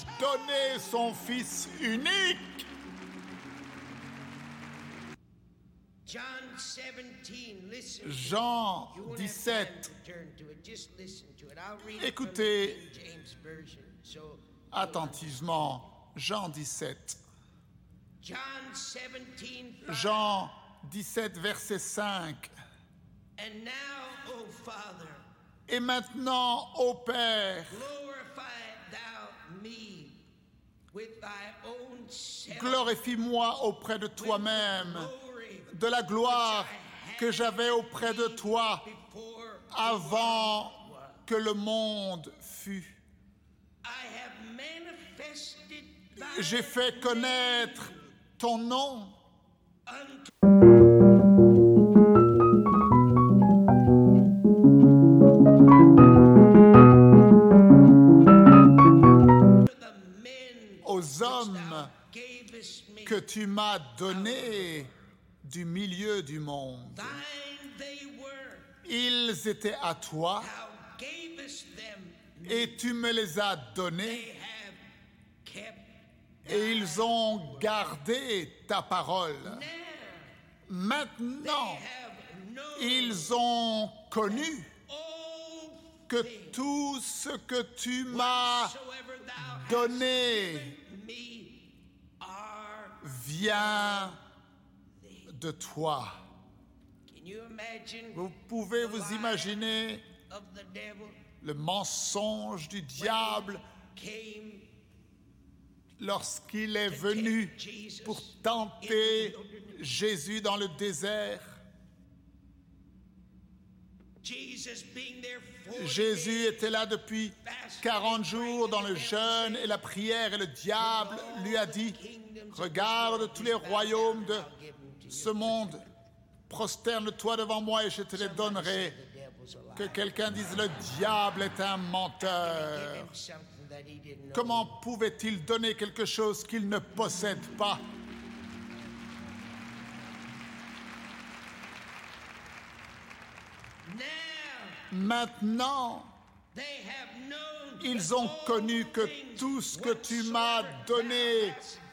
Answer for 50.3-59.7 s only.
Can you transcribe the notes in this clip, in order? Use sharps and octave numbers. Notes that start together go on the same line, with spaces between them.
G3
A#2
A#2
G3
G3
A#2
A#2
G#3
G#3
A#2 E6
A#2
D#6
G#3
C#6
G#3 D#6
C#6
B2 B5
B2
C#6
G3
G#5
G3
B2 G5
B2
G3
G3
G#3
C#3
C#3
E3
G#3 C#5
C#3
D#5
C#3
C#6
B5
E3
B2 D#6
B2
G#3
G#3
B2 D#6
B2
G#3
G#3
G3
C#3
C#3
E3
G3 E6
C#3 E6
D#6
C#3
C#6
E3
B2 C#6
B2
A#5
G3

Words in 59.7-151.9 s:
aux hommes que tu m'as donnés du milieu du monde. Ils étaient à toi et tu me les as donnés. Et ils ont gardé ta parole. Maintenant, ils ont connu que tout ce que tu m'as donné vient de toi. Vous pouvez vous imaginer le mensonge du diable lorsqu'il est venu pour tenter Jésus dans le désert. Jesus being there 40 Jésus était là depuis 40 jours dans le jeûne et la prière et le diable lui a dit, regarde tous les royaumes de ce monde, prosterne-toi devant moi et je te les donnerai. Que quelqu'un dise, le diable est un menteur. Comment pouvait-il donner quelque chose qu'il ne possède pas? Maintenant, Ils ont connu que tout ce que tu m'as donné